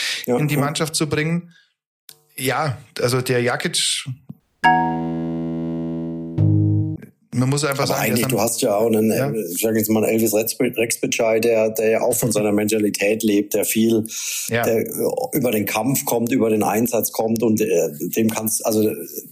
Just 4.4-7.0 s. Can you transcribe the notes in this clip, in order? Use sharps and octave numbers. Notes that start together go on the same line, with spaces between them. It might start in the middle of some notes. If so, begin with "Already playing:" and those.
E2 F#5 A#5 G#6
G#2 D#3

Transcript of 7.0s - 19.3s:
man muss einfach Aber sagen, eigentlich, du hast ja auch einen, ja. ich sage jetzt mal, einen Elvis Rexbitschei, der, der ja auch von seiner Mentalität lebt, der viel ja. der über den Kampf kommt, über den Einsatz kommt und äh, dem kannst, also